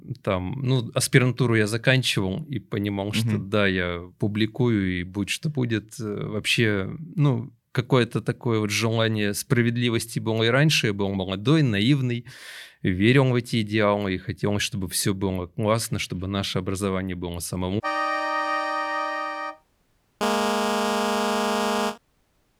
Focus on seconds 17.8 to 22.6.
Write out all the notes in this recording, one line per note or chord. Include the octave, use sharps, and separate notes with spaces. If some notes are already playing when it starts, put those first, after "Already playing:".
D#4 D5 D#5 G5 A#5
G#3 A#3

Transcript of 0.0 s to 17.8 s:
там, ну, аспирантуру я заканчивал и понимал, что да, я публикую и будь что будет, э, вообще, ну, какое-то такое вот желание справедливости было и раньше. Я был молодой, наивный, верил в эти идеалы и хотел, чтобы все было классно, чтобы наше образование было самым